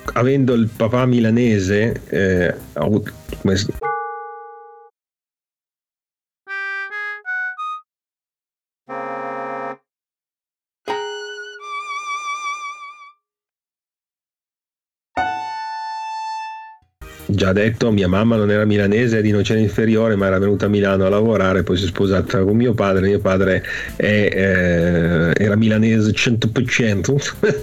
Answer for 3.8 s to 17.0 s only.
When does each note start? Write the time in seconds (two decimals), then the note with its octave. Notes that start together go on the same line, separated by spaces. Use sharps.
3.81 A4 A#4 G#5 D6 F#6 C7
6.49 G4
6.91 G#4
7.27 F#5
7.58 D#6
8.89 C#3 A#3 C4
10.88 G#4 G5 A#5 F#6
11.61 D6
15.17 F#5 A5